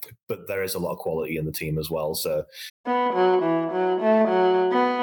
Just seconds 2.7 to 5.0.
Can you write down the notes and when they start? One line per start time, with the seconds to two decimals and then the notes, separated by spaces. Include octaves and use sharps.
2.86 B3
3.14 F#3
3.43 E3
3.72 F#3
4.01 A3
4.28 F#3
4.72 B3